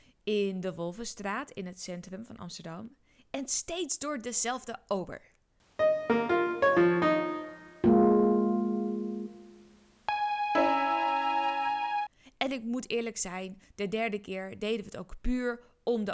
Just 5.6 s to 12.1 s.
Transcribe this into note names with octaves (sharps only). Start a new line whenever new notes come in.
D#5
A#3
F4
C#5
F3
D#4
G#3 A#3 F4
G#5
C#4 E4 A#5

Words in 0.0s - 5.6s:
in de Wolvenstraat in het centrum van Amsterdam, en steeds door dezelfde ober.